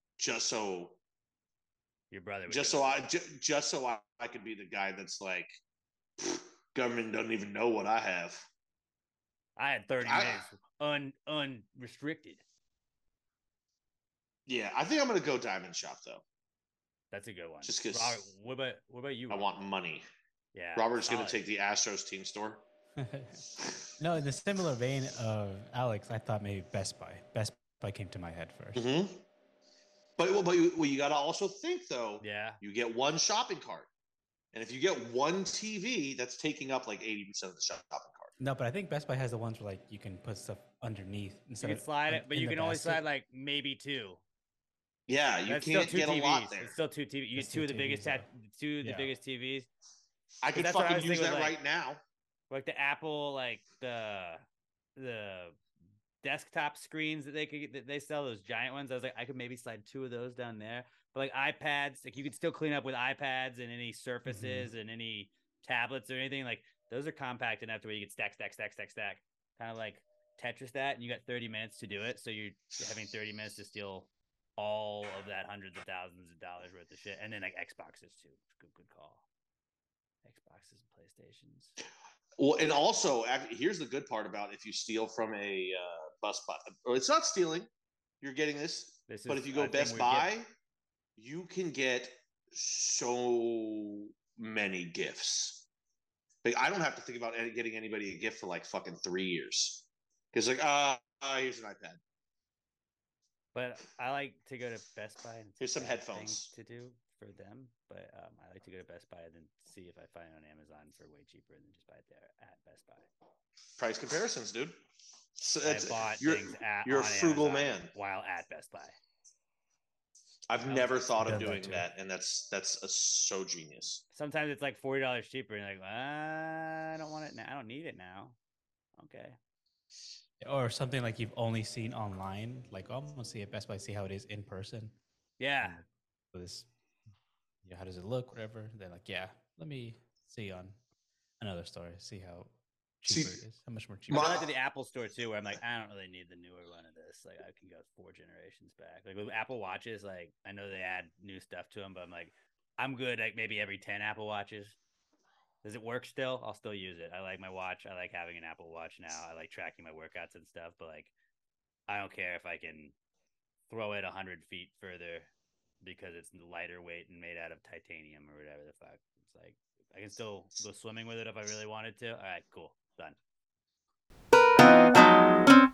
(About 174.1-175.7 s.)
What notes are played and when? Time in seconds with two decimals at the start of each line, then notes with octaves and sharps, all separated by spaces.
174.33 A#4 B4
174.59 E3 B3 C4 D#4 F4
174.95 F3 F#3 G#3 B3 D#4
175.47 C4 C#4